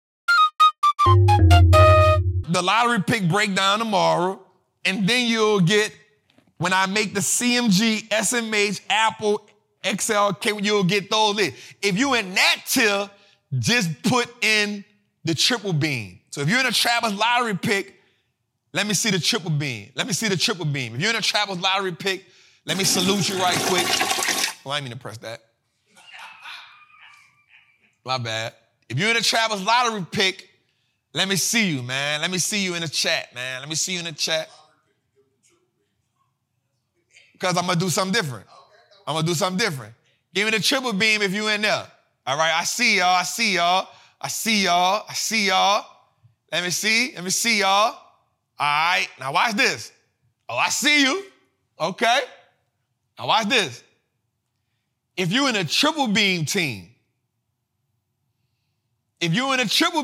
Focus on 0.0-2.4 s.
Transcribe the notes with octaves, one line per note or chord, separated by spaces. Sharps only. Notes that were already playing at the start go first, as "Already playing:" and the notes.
F6
D#6
D#6
D6
D6
G2 C6
G#5
F2
F5
G2 D#5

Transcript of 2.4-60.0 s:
the lottery pick breakdown tomorrow, and then you'll get when I make the CMG, SMH, Apple, XLK, you'll get those in. If you in that tier, just put in the triple beam. So if you're in a Trappers lottery pick, let me see the triple beam. Let me see the triple beam. If you're in a Trappers lottery pick, let me salute you right quick. Well, I mean to press that. My bad. If you're in a Trappers lottery pick, let me see you, man. Let me see you in the chat, man. Let me see you in the chat. Because I'm gonna do something different. I'm gonna do something different. Give me the triple beam if you in there. All right, I see y'all. I see y'all. I see y'all. I see y'all. Let me see. Let me see y'all. All right, now watch this. Oh, I see you. Okay. Now watch this. If you're in a triple beam team, if you're in a triple